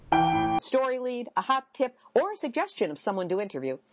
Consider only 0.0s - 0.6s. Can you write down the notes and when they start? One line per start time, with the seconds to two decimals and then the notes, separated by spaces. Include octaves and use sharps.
0.12 E3 G5
0.33 A2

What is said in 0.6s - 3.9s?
story lead, a hot tip, or a suggestion of someone to interview,